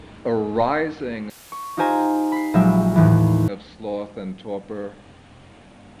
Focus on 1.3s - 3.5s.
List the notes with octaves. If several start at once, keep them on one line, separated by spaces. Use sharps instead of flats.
C#6
D#4 F4 G4 C5 G#5 A#5
B5 C7
A#1 F3 F#3 G#3 G4 E5
D#2 A2 E3